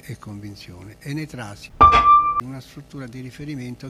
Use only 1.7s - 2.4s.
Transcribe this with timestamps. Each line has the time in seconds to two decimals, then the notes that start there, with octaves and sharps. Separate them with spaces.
1.81 D6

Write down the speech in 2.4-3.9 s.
una struttura di riferimento